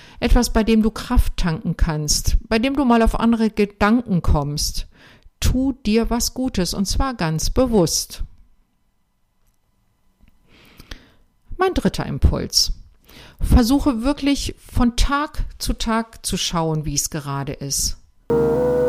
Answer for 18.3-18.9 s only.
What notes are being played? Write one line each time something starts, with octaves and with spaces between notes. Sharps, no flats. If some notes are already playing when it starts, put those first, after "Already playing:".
Already playing: C#2 C3 D#3 A#3 A#4
B4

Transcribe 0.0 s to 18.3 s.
etwas, bei dem du Kraft tanken kannst, bei dem du mal auf andere Gedanken kommst. Tu dir was Gutes und zwar ganz bewusst. Mein dritter Impuls. Versuche wirklich von Tag zu Tag zu schauen, wie es gerade ist.